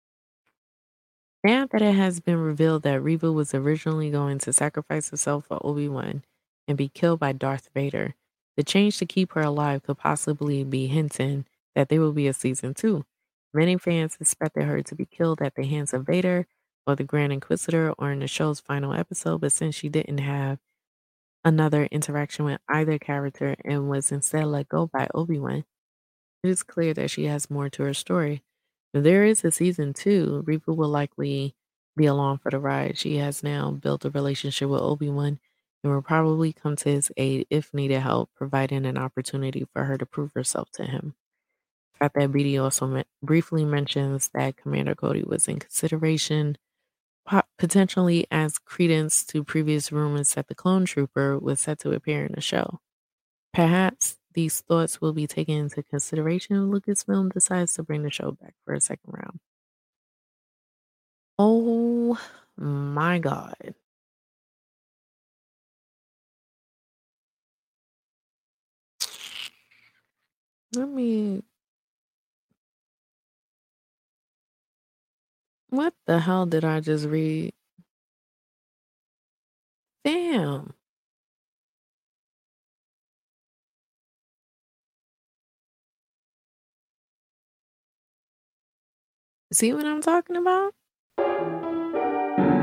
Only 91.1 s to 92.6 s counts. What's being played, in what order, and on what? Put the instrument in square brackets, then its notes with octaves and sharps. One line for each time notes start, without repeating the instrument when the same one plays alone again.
[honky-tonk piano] F4 G4 G#4 C#5 D5
E3
E4
D4 G4 A#4 F#5
E2 D3 F3 F#3